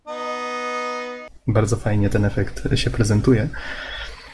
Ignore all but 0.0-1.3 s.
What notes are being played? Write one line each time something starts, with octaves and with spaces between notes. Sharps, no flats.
B3 D#4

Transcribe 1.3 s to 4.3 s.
Bardzo fajnie ten efekt się prezentuje.